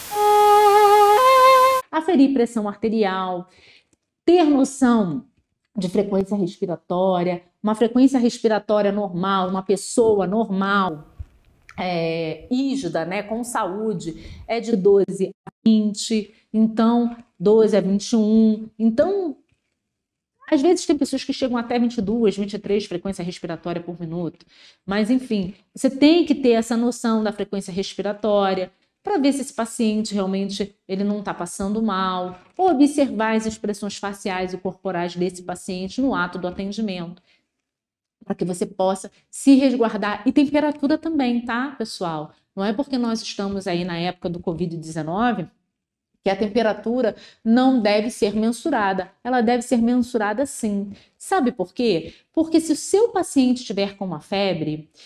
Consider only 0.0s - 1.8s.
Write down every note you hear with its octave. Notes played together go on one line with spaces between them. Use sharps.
G#4
C5